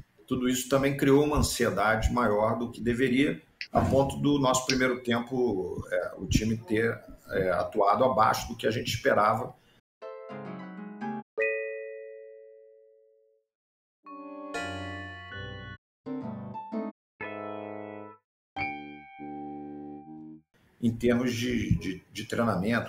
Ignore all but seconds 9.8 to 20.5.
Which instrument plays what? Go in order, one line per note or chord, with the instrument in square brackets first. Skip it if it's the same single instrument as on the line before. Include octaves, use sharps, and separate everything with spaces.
[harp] A4 C5 E5
G#2 C#3 C4 F5
F#3 D#4 E4
F#5 B5
G#3
C#3 A3 B3 G4 G#5 G6
[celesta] A4 C#5 A#6 B6 D#7
[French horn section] G3 C#4 D4 [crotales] C#6
[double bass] F#2 [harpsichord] F4 A#4 G#5 [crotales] A6 B6 F#7
[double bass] B1 G2 [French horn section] C4 G4 B4 [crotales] F#6 A6 F#7
[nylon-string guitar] D3 C4 D4 A#4
D2 G2 B2 G3 A3
A5
G#3 A3 C4 D4 D#4 A4
[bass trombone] G#2 [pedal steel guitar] A4 B4 E5
[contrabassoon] D2 [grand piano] G5 C#7 D7
[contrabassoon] D2
D#2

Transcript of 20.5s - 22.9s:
em termos de, de, de treinamento,